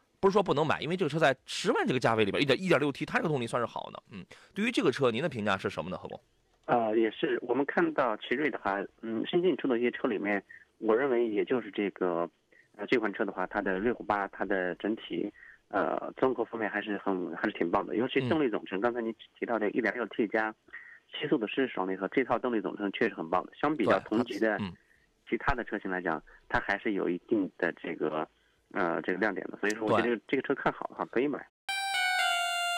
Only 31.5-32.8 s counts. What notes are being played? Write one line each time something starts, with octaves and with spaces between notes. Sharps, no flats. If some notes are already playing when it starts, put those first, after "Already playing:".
G5
F#5
F5